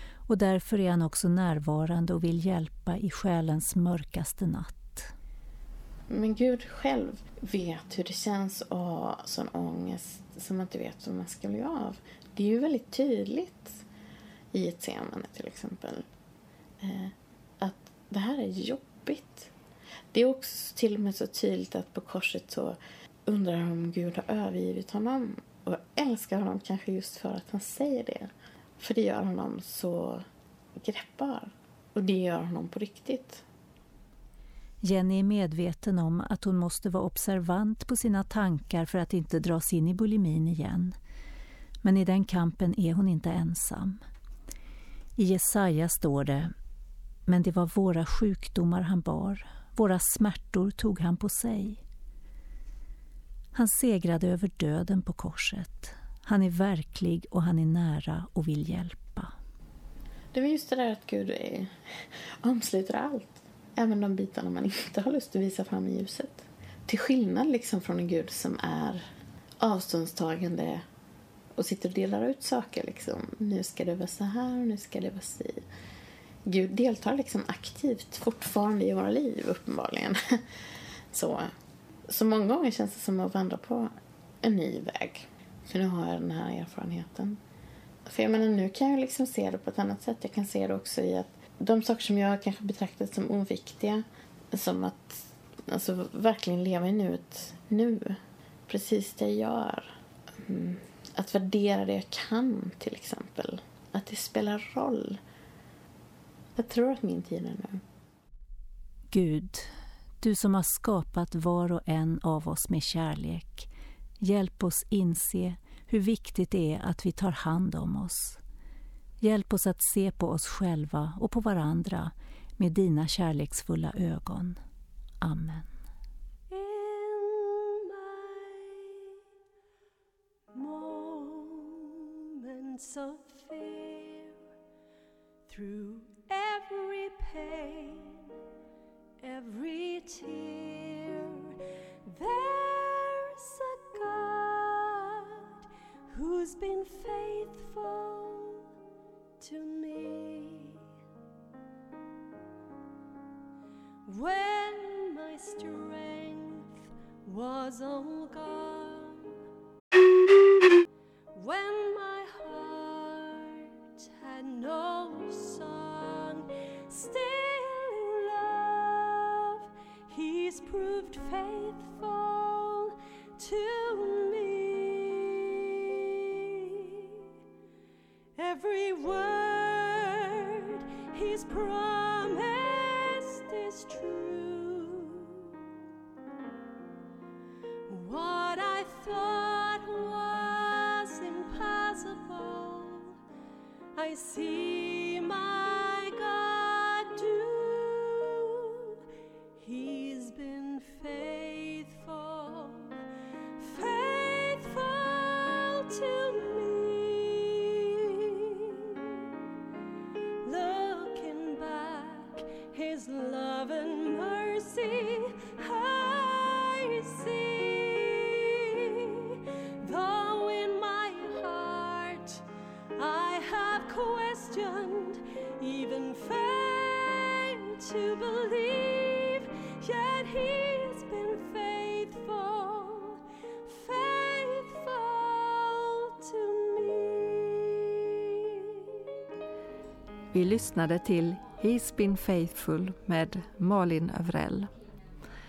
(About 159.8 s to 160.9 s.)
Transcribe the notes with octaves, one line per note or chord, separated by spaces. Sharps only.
F#4
G4
F#4
F4